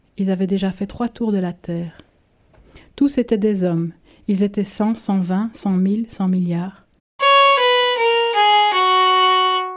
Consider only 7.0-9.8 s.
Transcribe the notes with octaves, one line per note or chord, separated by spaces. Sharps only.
C#5
B4
A#4
G#4
F#4